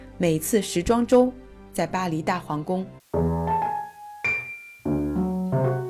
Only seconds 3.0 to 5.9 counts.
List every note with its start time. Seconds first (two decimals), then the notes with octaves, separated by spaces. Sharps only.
3.14 E2
3.47 A5
3.62 G#5
4.24 D7
4.85 D2
5.16 F#3
5.52 C3
5.64 F#4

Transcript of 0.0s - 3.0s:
每次时装周在巴黎大皇宫